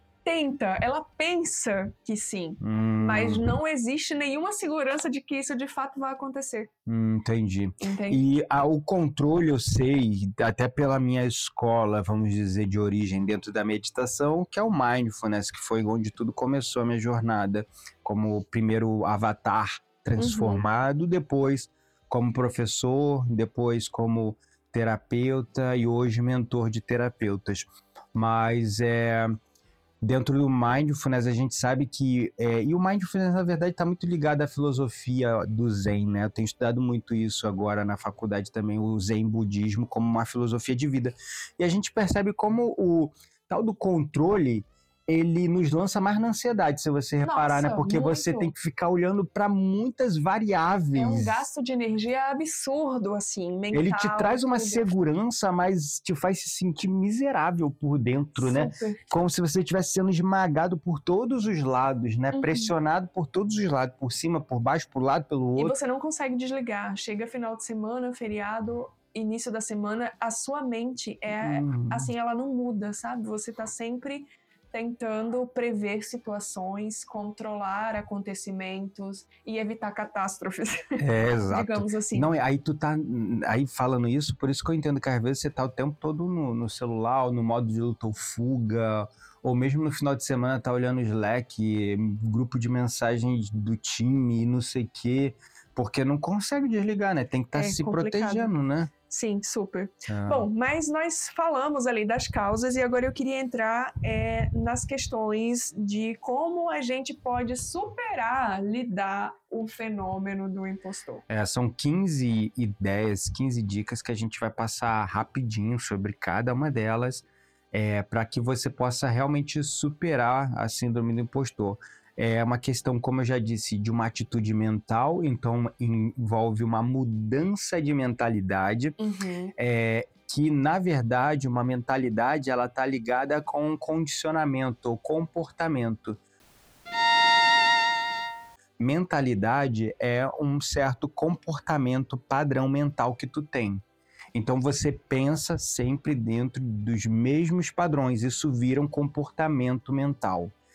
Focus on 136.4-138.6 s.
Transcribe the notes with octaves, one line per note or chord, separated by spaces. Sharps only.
F5 A#5